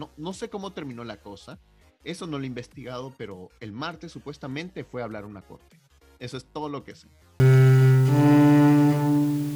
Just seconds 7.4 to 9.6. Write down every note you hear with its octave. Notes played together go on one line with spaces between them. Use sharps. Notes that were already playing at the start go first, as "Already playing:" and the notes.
Already playing: C3
D3